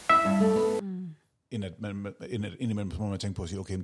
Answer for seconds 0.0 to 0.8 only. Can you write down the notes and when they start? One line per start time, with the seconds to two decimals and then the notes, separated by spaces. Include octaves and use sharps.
0.09 E4 E5
0.25 G2
0.40 A3
0.56 B3